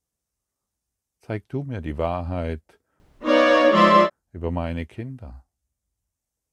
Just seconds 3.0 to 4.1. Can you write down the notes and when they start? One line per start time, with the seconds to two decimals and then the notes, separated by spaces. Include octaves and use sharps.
3.23 B3 D#4 C#5 D5 F5
3.72 F3 G#3 D5 E5 C6